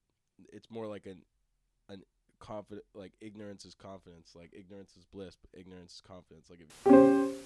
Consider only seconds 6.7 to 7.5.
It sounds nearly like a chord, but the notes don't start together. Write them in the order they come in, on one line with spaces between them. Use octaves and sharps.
G4 C#4 C5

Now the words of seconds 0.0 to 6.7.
it's more like an an confident like ignorance is confidence like ignorance is bliss but ignorance is confidence like if